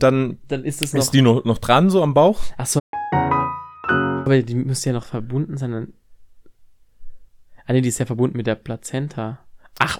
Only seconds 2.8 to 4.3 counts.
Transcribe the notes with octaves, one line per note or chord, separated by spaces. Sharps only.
G#5
E2 C#3 E3 F#5 A#5
B5 D#6
E6
F#2 C#3 F#3 A#3 D#6 F#6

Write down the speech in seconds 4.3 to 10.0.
aber die müsste ja noch verbunden sein. Ah nee, die ist ja verbunden mit der Plazenta. Ach,